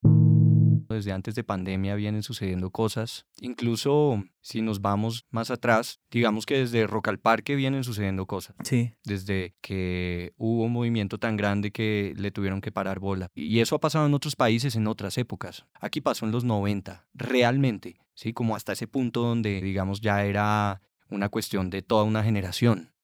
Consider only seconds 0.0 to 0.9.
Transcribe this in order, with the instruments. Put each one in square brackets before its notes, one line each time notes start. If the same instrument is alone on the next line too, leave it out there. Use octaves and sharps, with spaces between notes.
[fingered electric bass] A2 D#3